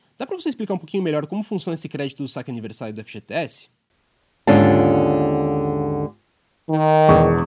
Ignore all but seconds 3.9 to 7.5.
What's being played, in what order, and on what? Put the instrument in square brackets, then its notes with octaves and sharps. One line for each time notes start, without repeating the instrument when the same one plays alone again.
[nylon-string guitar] D#2 G#2 D3 C#4 F4 A5
[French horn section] D#3
[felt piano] E1 E2 C#6